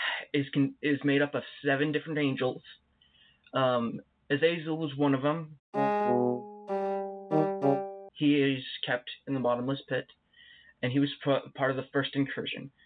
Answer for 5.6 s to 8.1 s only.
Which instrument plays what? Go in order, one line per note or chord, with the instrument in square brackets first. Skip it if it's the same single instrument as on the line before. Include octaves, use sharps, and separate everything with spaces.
[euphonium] C#3 [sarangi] G#3
[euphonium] B2
[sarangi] G3
[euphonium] D#3 [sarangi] G3
[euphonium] C#3 [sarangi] G3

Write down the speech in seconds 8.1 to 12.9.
He is kept in the bottomless pit, and he was part of the first incursion.